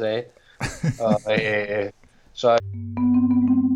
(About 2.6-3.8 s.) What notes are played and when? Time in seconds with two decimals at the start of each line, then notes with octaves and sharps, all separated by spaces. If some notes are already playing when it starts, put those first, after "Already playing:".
Already playing: G2
2.74 A#3
2.97 G2 B3
3.14 C4
3.20 G2
3.31 B3
3.42 G#3
3.47 C4